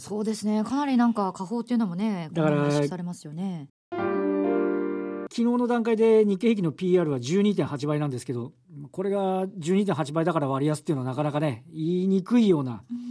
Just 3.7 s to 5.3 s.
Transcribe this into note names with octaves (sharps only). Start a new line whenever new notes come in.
F4
G3 G4
D4
D4
A#3 F4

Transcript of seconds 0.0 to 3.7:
そうですね。かなりなんか、下方っていうのもね、だからされますよね。